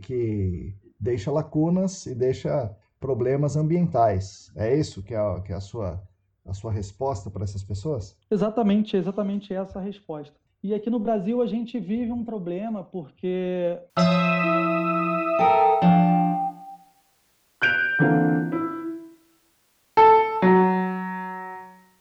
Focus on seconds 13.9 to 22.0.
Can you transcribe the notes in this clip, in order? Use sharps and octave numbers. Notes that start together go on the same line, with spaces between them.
F3 C#5 E5 D#6 E6
E4
A4 A#4 G5
F3 D4
F#6 G6 D7 F7
D3 E3 A#3 C4 F4
E4
A4
F#3